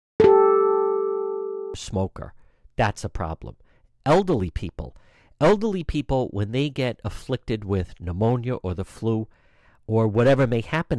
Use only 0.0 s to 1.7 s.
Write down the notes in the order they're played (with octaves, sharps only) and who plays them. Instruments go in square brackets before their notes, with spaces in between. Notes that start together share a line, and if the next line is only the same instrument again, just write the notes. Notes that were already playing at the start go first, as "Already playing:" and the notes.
[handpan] G4 A4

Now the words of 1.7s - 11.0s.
smoker, that's a problem. Elderly people, elderly people, when they get afflicted with pneumonia or the flu or whatever may happen